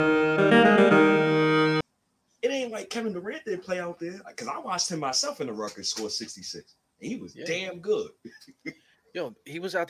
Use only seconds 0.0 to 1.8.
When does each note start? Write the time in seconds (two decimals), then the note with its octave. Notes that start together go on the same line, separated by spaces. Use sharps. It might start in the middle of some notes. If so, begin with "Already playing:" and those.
Already playing: D#3
0.38 G3
0.51 A#3
0.64 G#3
0.77 G3
0.91 D#3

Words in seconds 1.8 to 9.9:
it ain't like Kevin Durant didn't play out there because I watched him myself in the Rutgers score 66. And he was Yeah. damn good. Yo, he was out.